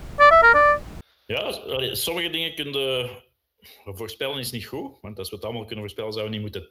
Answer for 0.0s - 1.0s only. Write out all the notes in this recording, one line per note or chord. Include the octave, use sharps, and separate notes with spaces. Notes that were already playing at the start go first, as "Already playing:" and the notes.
D5
E5
A#4
D5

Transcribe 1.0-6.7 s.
Ja, sommige dingen kunnen voorspellen is niet goed, want als we het allemaal kunnen voorspellen, zouden we niet moeten